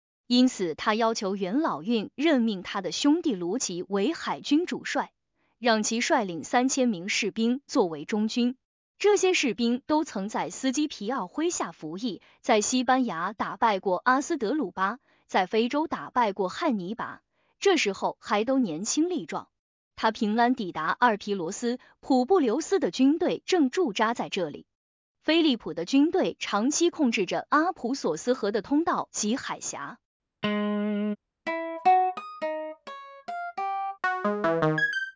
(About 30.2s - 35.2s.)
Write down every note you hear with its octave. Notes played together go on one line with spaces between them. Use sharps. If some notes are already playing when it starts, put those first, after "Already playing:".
G#3
E4
F#4
D#6
D#4
C#5
F5
G4
F#4
G#3
E3
D#3
G#6
G6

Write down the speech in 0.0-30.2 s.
因此，他要求元老院任命他的兄弟卢奇为海军主帅，让其率领三千名士兵作为中军。这些士兵都曾在斯基皮奥麾下服役，在西班牙打败过阿斯德鲁巴，在非洲打败过汉尼拔，这时候还都年轻力壮。他平安抵达阿尔皮罗斯，普布留斯的军队正驻扎在这里。菲利普的军队长期控制着阿普索斯河的通道及海峡，